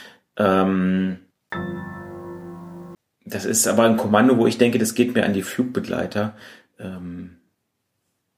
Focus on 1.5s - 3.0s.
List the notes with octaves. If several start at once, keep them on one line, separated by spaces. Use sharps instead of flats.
G1 F2 E6 A6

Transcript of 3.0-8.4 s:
das ist aber ein Kommando, wo ich denke, das geht mir an die Flugbegleiter. Ähm,